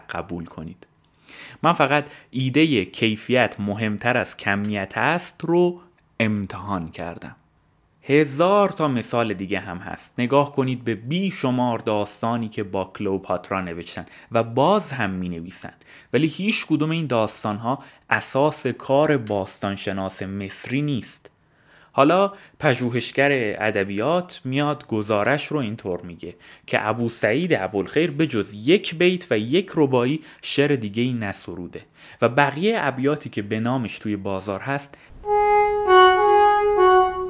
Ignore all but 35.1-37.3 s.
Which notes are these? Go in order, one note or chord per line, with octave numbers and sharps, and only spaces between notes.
G#4
F#4
G#4
F#4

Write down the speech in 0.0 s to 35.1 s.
قبول کنید. من فقط ایده کیفیت مهمتر از کمیت است رو امتحان کردم. هزار تا مثال دیگه هم هست. نگاه کنید به بی شمار داستانی که با کلوپاترا نوشتن و باز هم می نویسن ولی هیچ کدوم این داستان ها اساس کار باستانشناس مصری نیست. حالا پژوهشگر ادبیات میاد گزارش رو اینطور میگه که ابو سعید ابوالخیر به جز یک بیت و یک ربایی شعر دیگه ای نسروده و بقیه ابیاتی که به نامش توی بازار هست